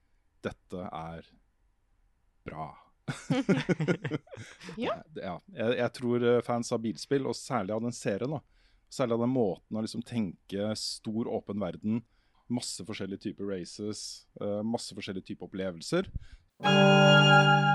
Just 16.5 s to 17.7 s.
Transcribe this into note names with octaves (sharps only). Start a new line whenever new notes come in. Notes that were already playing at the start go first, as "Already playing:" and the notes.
D3 G3 G#5 F6